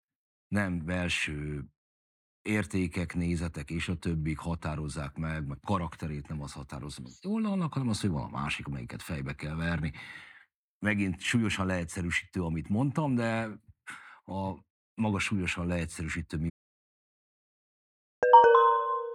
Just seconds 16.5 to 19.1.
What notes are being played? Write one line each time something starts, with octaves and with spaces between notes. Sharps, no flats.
B4
A#5
A#4
C6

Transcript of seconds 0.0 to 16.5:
Nem belső értékek, nézetek és a többik határozzák meg, meg karakterét nem az határozza meg oldalnak, hanem az, hogy van a másik, amelyiket fejbe kell verni. Megint súlyosan leegyszerűsítő, amit mondtam, de a maga súlyosan leegyszerűsítő mi